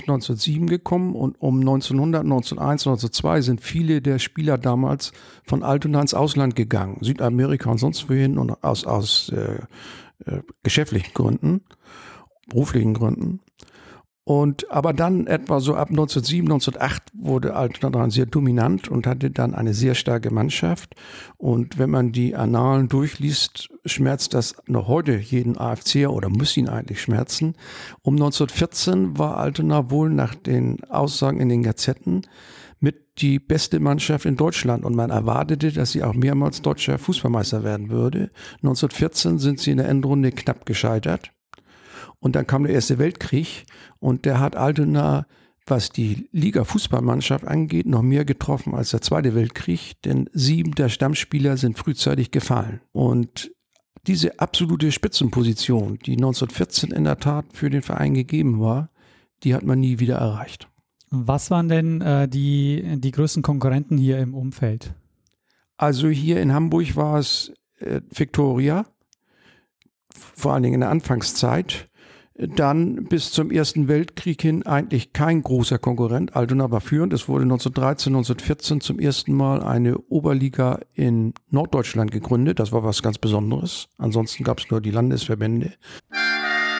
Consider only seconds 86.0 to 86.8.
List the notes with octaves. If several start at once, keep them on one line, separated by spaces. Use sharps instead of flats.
A3 D4 F#4 F5 G5
D#5 F5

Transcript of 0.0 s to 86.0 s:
1907 gekommen und um 1900, 1901, 1902 sind viele der Spieler damals von Altona ins Ausland gegangen, Südamerika und sonst wohin und aus, aus äh, äh, geschäftlichen Gründen, beruflichen Gründen. Und aber dann etwa so ab 1907, 1908 wurde Altona sehr dominant und hatte dann eine sehr starke Mannschaft. Und wenn man die Annalen durchliest, schmerzt das noch heute jeden AFC oder muss ihn eigentlich schmerzen. Um 1914 war Altona wohl nach den Aussagen in den Gazetten die beste Mannschaft in Deutschland und man erwartete, dass sie auch mehrmals deutscher Fußballmeister werden würde. 1914 sind sie in der Endrunde knapp gescheitert und dann kam der Erste Weltkrieg und der hat Altona was die Liga-Fußballmannschaft angeht, noch mehr getroffen als der Zweite Weltkrieg, denn sieben der Stammspieler sind frühzeitig gefallen. Und diese absolute Spitzenposition, die 1914 in der Tat für den Verein gegeben war, die hat man nie wieder erreicht. Was waren denn äh, die, die größten Konkurrenten hier im Umfeld? Also hier in Hamburg war es äh, Victoria, vor allen Dingen in der Anfangszeit. Dann bis zum Ersten Weltkrieg hin eigentlich kein großer Konkurrent. Altona war führend. Es wurde 1913, 1914 zum ersten Mal eine Oberliga in Norddeutschland gegründet. Das war was ganz Besonderes. Ansonsten gab es nur die Landesverbände.